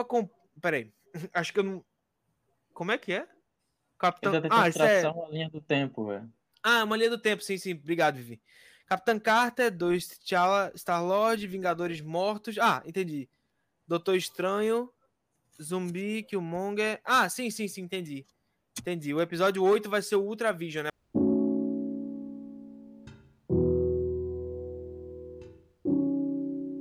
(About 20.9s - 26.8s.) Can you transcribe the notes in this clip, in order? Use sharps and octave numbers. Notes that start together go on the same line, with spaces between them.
D#3 A3 C#4 F#4
E2 B2 F#3
D#3 F#3 C#4 F#4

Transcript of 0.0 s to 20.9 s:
com- Peraí, acho que eu não. Como é que é? Capitão. Ah, isso é. tração a linha do tempo, velho. Ah, uma linha do tempo, sim, sim. Obrigado, Vivi. Capitã Carter, dois T'Challa, Star-Lord, Vingadores Mortos. Ah, entendi. Doutor Estranho, Zumbi, Killmonger. Ah, sim, sim, sim, entendi. Entendi. O episódio 8 vai ser o Ultravision, né?